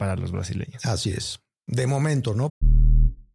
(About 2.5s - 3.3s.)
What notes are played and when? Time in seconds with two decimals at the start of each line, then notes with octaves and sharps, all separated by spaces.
2.61 D#1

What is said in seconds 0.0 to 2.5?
para los brasileños. Así es de momento, ¿no?